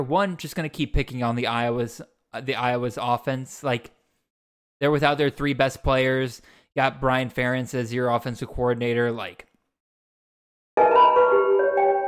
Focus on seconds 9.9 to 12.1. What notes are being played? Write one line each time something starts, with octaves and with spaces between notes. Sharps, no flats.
A#4 B4 D#5 E5 G#5 A5
A#5 B5
B4 C#6
G4
C#5
G5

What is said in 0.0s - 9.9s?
One, just going to keep picking on the Iowa's uh, the Iowa's offense. Like they're without their three best players. Got Brian Ferentz as your offensive coordinator. Like,